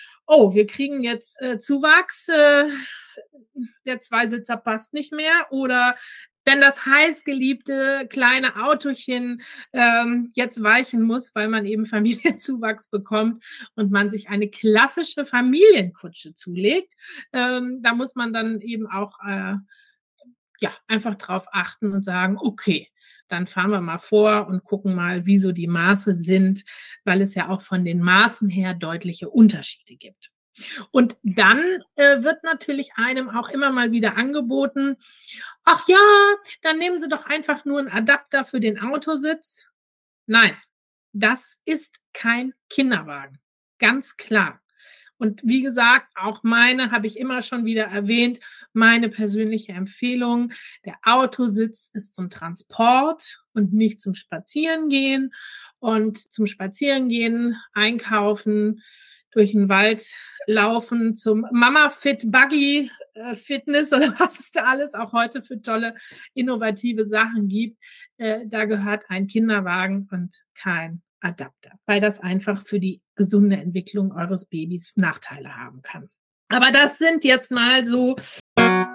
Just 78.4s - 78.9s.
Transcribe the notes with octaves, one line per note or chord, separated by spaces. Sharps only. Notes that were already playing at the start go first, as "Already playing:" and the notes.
F#3 A#3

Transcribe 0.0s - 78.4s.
oh, wir kriegen jetzt äh, Zuwachs, äh, der Zweisitzer passt nicht mehr oder wenn das heißgeliebte kleine Autochen ähm, jetzt weichen muss, weil man eben Familienzuwachs bekommt und man sich eine klassische Familienkutsche zulegt, ähm, da muss man dann eben auch äh, ja, einfach drauf achten und sagen, okay, dann fahren wir mal vor und gucken mal, wieso die Maße sind, weil es ja auch von den Maßen her deutliche Unterschiede gibt. Und dann äh, wird natürlich einem auch immer mal wieder angeboten, ach ja, dann nehmen Sie doch einfach nur einen Adapter für den Autositz. Nein, das ist kein Kinderwagen. Ganz klar. Und wie gesagt, auch meine habe ich immer schon wieder erwähnt, meine persönliche Empfehlung. Der Autositz ist zum Transport und nicht zum Spazierengehen. Und zum Spazierengehen, einkaufen, durch den Wald laufen, zum Mama Fit Buggy äh, Fitness oder was es da alles auch heute für tolle innovative Sachen gibt. Äh, da gehört ein Kinderwagen und kein Adapter, weil das einfach für die gesunde Entwicklung eures Babys Nachteile haben kann. Aber das sind jetzt mal so